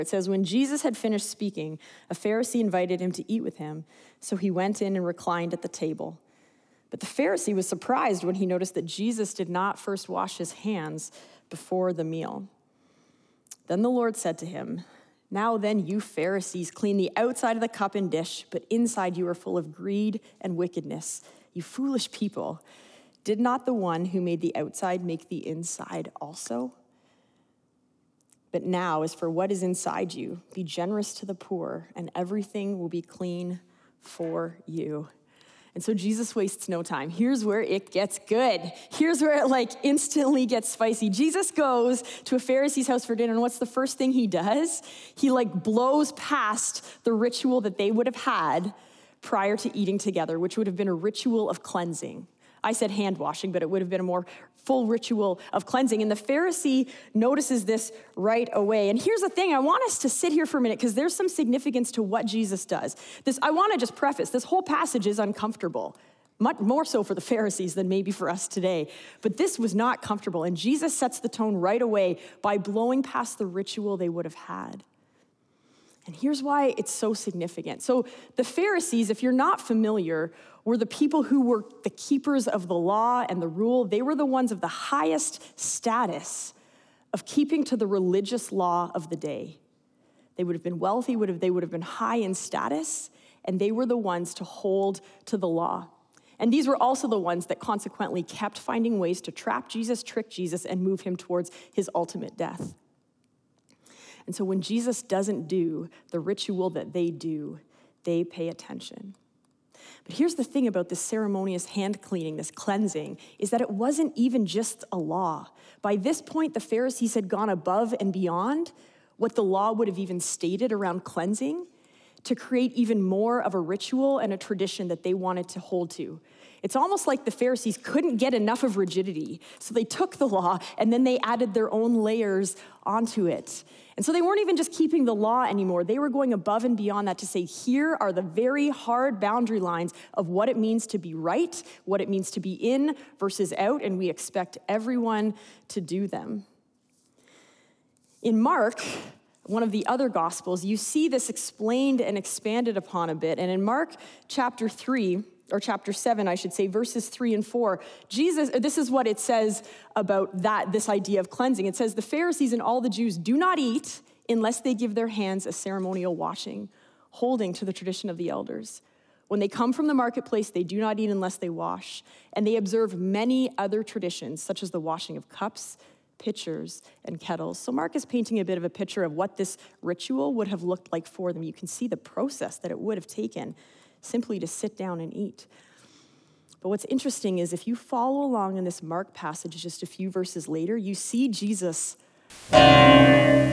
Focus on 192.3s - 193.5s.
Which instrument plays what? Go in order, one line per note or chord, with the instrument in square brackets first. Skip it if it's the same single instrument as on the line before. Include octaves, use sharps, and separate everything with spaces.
[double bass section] C2 C#4 [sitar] D#3 [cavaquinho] F4 C5 F#5 [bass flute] D5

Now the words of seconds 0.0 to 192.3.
It says, When Jesus had finished speaking, a Pharisee invited him to eat with him. So he went in and reclined at the table. But the Pharisee was surprised when he noticed that Jesus did not first wash his hands before the meal. Then the Lord said to him, Now then, you Pharisees, clean the outside of the cup and dish, but inside you are full of greed and wickedness. You foolish people. Did not the one who made the outside make the inside also? But now, as for what is inside you, be generous to the poor, and everything will be clean for you. And so Jesus wastes no time. Here's where it gets good. Here's where it like instantly gets spicy. Jesus goes to a Pharisee's house for dinner, and what's the first thing he does? He like blows past the ritual that they would have had prior to eating together, which would have been a ritual of cleansing. I said hand washing, but it would have been a more full ritual of cleansing. And the Pharisee notices this right away. And here's the thing I want us to sit here for a minute because there's some significance to what Jesus does. This, I want to just preface this whole passage is uncomfortable. Much more so for the Pharisees than maybe for us today. But this was not comfortable. And Jesus sets the tone right away by blowing past the ritual they would have had. And here's why it's so significant. So, the Pharisees, if you're not familiar, were the people who were the keepers of the law and the rule. They were the ones of the highest status of keeping to the religious law of the day. They would have been wealthy, would have, they would have been high in status, and they were the ones to hold to the law. And these were also the ones that consequently kept finding ways to trap Jesus, trick Jesus, and move him towards his ultimate death. And so when Jesus doesn't do the ritual that they do, they pay attention. But here's the thing about this ceremonious hand cleaning, this cleansing, is that it wasn't even just a law. By this point, the Pharisees had gone above and beyond what the law would have even stated around cleansing to create even more of a ritual and a tradition that they wanted to hold to. It's almost like the Pharisees couldn't get enough of rigidity. So they took the law and then they added their own layers onto it. And so they weren't even just keeping the law anymore. They were going above and beyond that to say, here are the very hard boundary lines of what it means to be right, what it means to be in versus out, and we expect everyone to do them. In Mark, one of the other gospels, you see this explained and expanded upon a bit. And in Mark chapter 3, or chapter 7, I should say, verses 3 and 4, Jesus, this is what it says about that, this idea of cleansing. It says, The Pharisees and all the Jews do not eat unless they give their hands a ceremonial washing, holding to the tradition of the elders. When they come from the marketplace, they do not eat unless they wash. And they observe many other traditions, such as the washing of cups pitchers and kettles. So Mark is painting a bit of a picture of what this ritual would have looked like for them. You can see the process that it would have taken simply to sit down and eat. But what's interesting is if you follow along in this Mark passage just a few verses later, you see Jesus